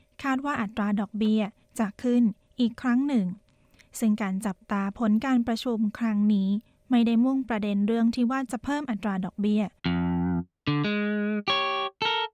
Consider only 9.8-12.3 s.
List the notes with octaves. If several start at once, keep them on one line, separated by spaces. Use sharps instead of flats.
F2
D3
G#3
G4 C#5
A4 A#4